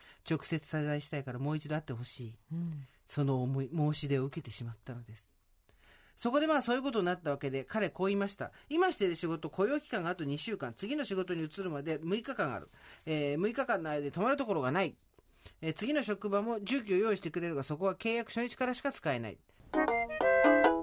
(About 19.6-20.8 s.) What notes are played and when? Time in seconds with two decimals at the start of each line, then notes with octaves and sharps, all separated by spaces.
19.74 G#3 C#4 D#4 F#4
19.88 A#3 F5
20.08 D#5
20.21 G3 C5 E5
20.44 D4 E4 G#4
20.64 E4 G#4 B4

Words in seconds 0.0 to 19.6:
直接謝罪したいからもう一度会ってほしい。その思い、申し出を受けてしまったのです。そこでまあそういうことになったわけで、彼こう言いました。今している仕事、雇用期間があと2週間、次の仕事に移るまで6日間ある。えー、6日間の間で泊まるところがない。えー次の職場も住居を用意してくれるが、そこは契約初日からしか使えない。